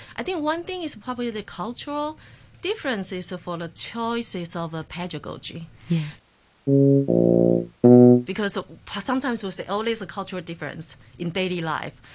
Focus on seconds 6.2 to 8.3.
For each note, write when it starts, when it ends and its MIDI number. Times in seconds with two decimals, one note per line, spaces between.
6.67 6.98 49
7.08 7.57 34
7.83 8.13 47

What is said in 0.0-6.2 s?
I think one thing is probably the cultural differences for the choices of pedagogy. Yes.